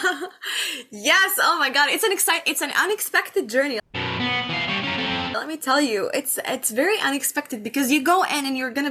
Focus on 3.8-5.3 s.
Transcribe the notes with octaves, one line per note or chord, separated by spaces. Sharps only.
F#2 B2
B3
E3 F5
G3 C#5
C#4 A#4
C4 A4